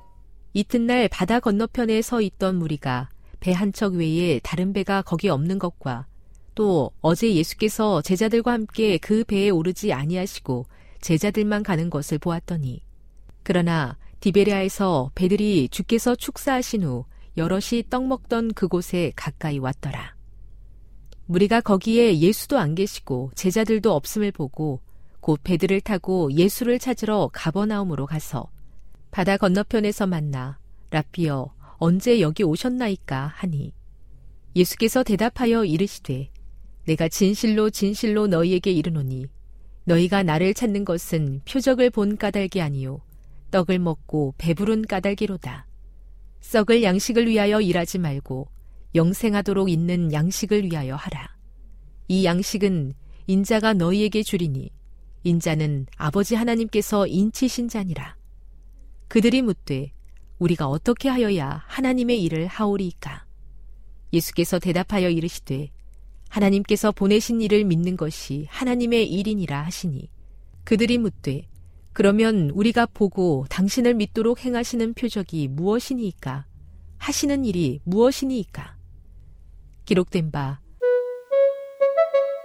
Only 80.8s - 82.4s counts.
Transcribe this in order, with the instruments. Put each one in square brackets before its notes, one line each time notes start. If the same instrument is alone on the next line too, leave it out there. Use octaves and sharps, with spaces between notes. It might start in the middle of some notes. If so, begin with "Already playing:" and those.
[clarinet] B4
C#5
C#5
E5
C#5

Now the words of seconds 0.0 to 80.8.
이튿날 바다 건너편에 서 있던 무리가 배 한 척 외에 다른 배가 거기 없는 것과 또 어제 예수께서 제자들과 함께 그 배에 오르지 아니하시고 제자들만 가는 것을 보았더니 그러나 디베리아에서 배들이 주께서 축사하신 후 여럿이 떡 먹던 그곳에 가까이 왔더라. 무리가 거기에 예수도 안 계시고 제자들도 없음을 보고 곧 배들을 타고 예수를 찾으러 가버나움으로 가서 바다 건너편에서 만나 라피어 언제 여기 오셨나이까 하니 예수께서 대답하여 이르시되 내가 진실로 진실로 너희에게 이르노니 너희가 나를 찾는 것은 표적을 본 까닭이 아니요 떡을 먹고 배부른 까닭이로다. 썩을 양식을 위하여 일하지 말고 영생하도록 있는 양식을 위하여 하라. 이 양식은 인자가 너희에게 주리니 인자는 아버지 하나님께서 인치신 자니라. 그들이 묻되 우리가 어떻게 하여야 하나님의 일을 하오리이까? 예수께서 대답하여 이르시되 하나님께서 보내신 일을 믿는 것이 하나님의 일이니라 하시니 그들이 묻되 그러면 우리가 보고 당신을 믿도록 행하시는 표적이 무엇이니이까? 하시는 일이 무엇이니이까? 기록된 바